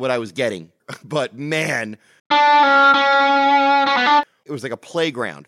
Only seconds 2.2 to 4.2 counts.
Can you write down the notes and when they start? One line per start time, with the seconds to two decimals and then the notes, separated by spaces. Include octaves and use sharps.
2.31 D4
2.63 C#4
2.94 C#4
3.87 C#4
3.97 B3
4.06 D4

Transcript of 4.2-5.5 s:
it was like a playground